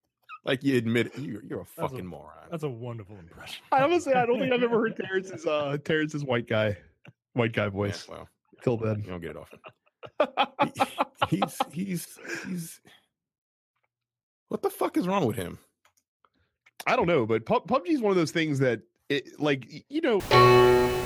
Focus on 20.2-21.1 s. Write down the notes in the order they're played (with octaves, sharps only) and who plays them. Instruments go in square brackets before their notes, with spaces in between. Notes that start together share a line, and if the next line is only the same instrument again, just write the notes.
[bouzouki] B2 F#4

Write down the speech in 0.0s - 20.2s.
Like you admit it, you're, you're a That's a- fucking moron. That's a wonderful impression. I honestly I don't think I've ever heard Terrence's uh Terrence's white guy white guy Yeah, voice well, till you don't get it often. He- he's he's he's. What the fuck is wrong with him? I don't know, but PUBG is one of those things that it like you know